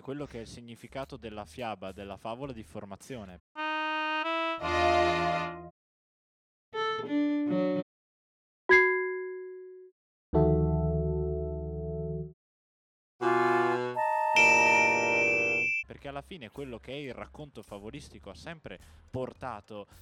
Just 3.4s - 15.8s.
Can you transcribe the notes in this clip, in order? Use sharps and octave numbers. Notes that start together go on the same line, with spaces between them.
D#4
E4
E2 D4 F4 D#5
A4
D4
F#3
F#4 G#6 C7
D2 D#3 F3 F#4 A4 E5
B2 F4 F#4 G#5 D6
D#5 A5 A#5
E2 G2 A#2 D7 E7 G7